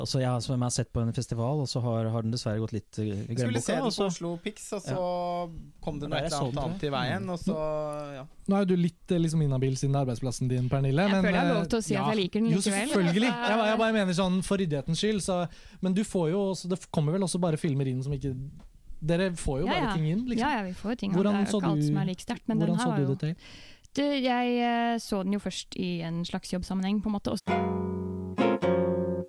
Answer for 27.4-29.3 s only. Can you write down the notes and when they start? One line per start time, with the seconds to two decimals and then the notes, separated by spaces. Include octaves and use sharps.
27.47 F#2 G#3 B4 F5
28.38 G#3 C4 C#4 F4 A4 A#4
28.62 F#2 F3 C#4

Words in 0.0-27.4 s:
Også jeg, har- som jeg har sett på en festival, og så har, har den dessverre gått litt eh, i Jeg skulle se glemmeboka. den på så- Oslo Pix, og så kom det noe et eller annet i veien, og så ja. Nå er jo du litt eh, liksom inhabil siden det er arbeidsplassen din, Pernille. Jeg men, føler jeg har eh, lov til å si at jeg liker den Jo, selvfølgelig. Jeg, bare- jeg bare mener sånn for ryddighetens skyld. Så, men du får jo også, det kommer vel også bare filmer inn som ikke Dere får jo Ja, bare ja. ting inn, liksom. Ja, ja, vi får ting. Hvordan det er jo så ikke alt du- som er like sterkt. Men Hvordan så du det til? Du, jeg eh, så den jo først i en slags jobbsammenheng, på en måte, og